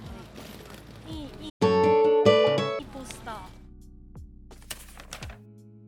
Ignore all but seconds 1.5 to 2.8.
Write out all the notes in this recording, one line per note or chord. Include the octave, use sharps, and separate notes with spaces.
F#2 A4 C#5
D4
D4
A3 B4 D5
C#3
C#5 E5